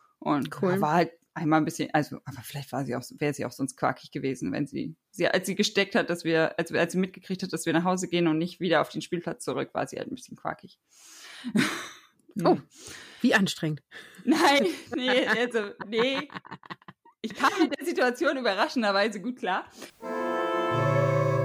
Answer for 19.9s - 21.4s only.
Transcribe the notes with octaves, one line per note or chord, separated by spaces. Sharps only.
F#3 B3 E4 F4 A4 C5
A#2 D3 G4 C#5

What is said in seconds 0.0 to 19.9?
Und cool. war halt einmal ein bisschen, also, aber vielleicht war sie auch, wäre sie auch sonst quakig gewesen, wenn sie, sie, als sie gesteckt hat, dass wir, als, als sie mitgekriegt hat, dass wir nach Hause gehen und nicht wieder auf den Spielplatz zurück, war sie halt ein bisschen quakig. Oh, wie anstrengend. Nein, nee, also, nee. Ich kam mit der Situation überraschenderweise gut klar.